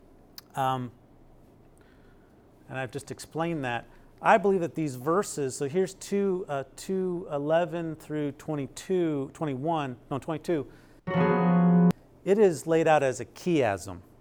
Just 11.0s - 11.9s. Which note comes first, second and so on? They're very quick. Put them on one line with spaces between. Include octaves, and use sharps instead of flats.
F#3 F#4 F3 B3 G#4